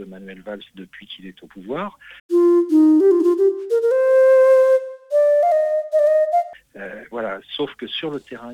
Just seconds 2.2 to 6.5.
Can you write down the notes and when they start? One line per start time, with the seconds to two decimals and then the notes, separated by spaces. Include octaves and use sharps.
2.31 F4
2.70 D#4
3.00 G4
3.11 F4
3.20 D#4
3.23 F4
3.38 G4
3.70 A#4
3.82 A#4
3.91 C5
5.12 D5
5.43 F5
5.52 D#5
5.93 D#5
5.99 D5
6.07 D#5
6.32 F5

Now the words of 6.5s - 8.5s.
Euh, voilà, sauf que sur le terrain,